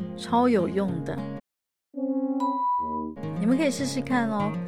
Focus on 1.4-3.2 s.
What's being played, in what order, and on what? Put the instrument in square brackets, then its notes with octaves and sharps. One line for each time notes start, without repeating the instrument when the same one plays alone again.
[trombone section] C4 C#4
[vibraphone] B5
[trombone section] D#2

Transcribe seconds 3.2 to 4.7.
你们可以试试看哦。